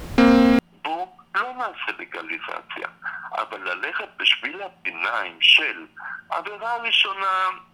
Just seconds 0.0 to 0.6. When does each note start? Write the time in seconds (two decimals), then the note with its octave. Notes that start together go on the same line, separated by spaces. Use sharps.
0.18 A#3 C4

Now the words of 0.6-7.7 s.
בואו לא נעשה לגליזציה, אבל ללכת בשביל הביניים של עבירה ראשונה